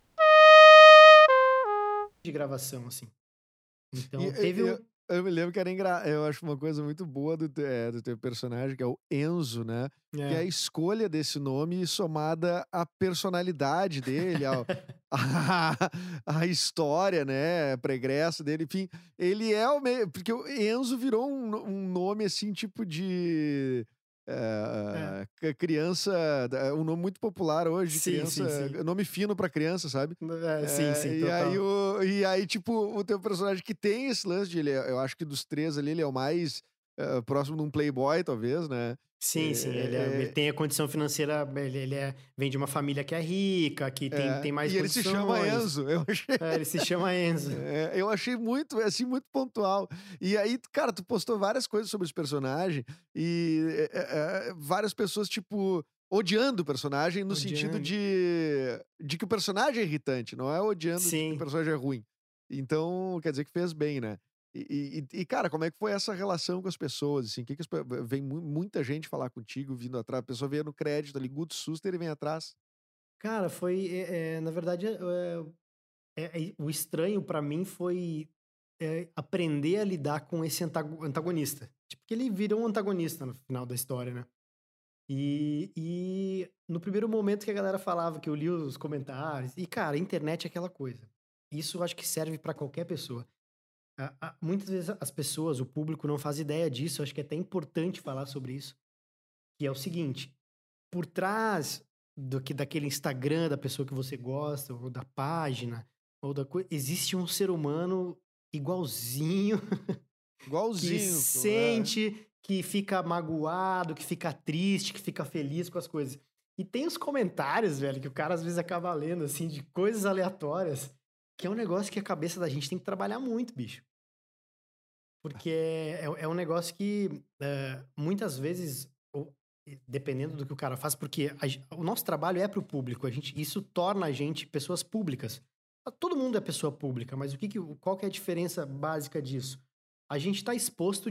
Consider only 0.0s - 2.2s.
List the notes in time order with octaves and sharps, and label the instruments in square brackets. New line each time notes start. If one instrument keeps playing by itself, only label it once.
[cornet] D#5
C5
G#4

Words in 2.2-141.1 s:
de gravação, assim. Então E, teve eu, um... eu me lembro que era engra... Eu acho uma coisa muito boa do, te- é, do teu personagem, que é o Enzo, né? Que é a É, escolha desse nome somada à personalidade dele, ao, a, a história, né, pregressa dele, enfim. Ele é o meio. Porque o Enzo virou um, um nome assim, tipo de. Eh, c- Criança, é um nome muito popular hoje, Sim, criança, sim, sim. nome fino pra criança, sabe? é, sim, É, sim, e total. aí, o, e aí, tipo, o teu personagem que tem esse lance de ele, é- eu acho que dos três ali, ele é o mais eh, próximo de um playboy, talvez, né? Sim, sim. Ele, é- É- ele tem a condição financeira. Ele, ele é, vem de uma família que é rica, que tem, É, tem mais E ele se chama Enzo. Eu achei, É, ele se chama Enzo. é, eu achei muito, assim, muito pontual. E aí, cara, tu postou várias coisas sobre esse personagem e é, é, é, várias pessoas, tipo, odiando o personagem no sentido Odiando. de, de que o personagem é irritante, não é odiando de que Sim. o personagem é ruim. Então, quer dizer que fez bem, né? E, e- e, cara, como é que foi essa relação com as pessoas? Assim, que que as vem mu- muita gente falar contigo, vindo atrás. A pessoa veio no crédito ali, Guto Suster, ele vem atrás. Cara, foi. é, é, na verdade, é, é, é, o estranho pra mim foi é, aprender a lidar com esse antago- antagonista. Tipo, que ele virou um antagonista no final da história, né? E, e no primeiro momento que a galera falava que eu li os comentários, e cara, a internet é aquela coisa. Isso eu acho que serve pra qualquer pessoa. A- a- muitas vezes as pessoas, o público não faz ideia disso, acho que é até importante falar sobre isso. Que é o seguinte: por trás do que daquele Instagram da pessoa que você gosta, ou da página, ou da coisa, existe um ser humano igualzinho Igualzinho. que é. sente, que fica magoado, que fica triste, que fica feliz com as coisas. E tem os comentários, velho, que o cara às vezes acaba lendo, assim, de coisas aleatórias, que é um negócio que a cabeça da gente tem que trabalhar muito, bicho. Porque é, é um negócio que é, muitas vezes, dependendo do que o cara faz, porque a, o nosso trabalho é para o público, a gente, isso torna a gente pessoas públicas. Todo mundo é pessoa pública, mas o que, que qual que é a diferença básica disso? A gente está exposto